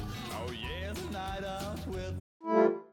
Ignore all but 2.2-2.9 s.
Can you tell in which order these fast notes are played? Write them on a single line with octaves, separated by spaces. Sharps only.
E4 A3 G3 F4 E3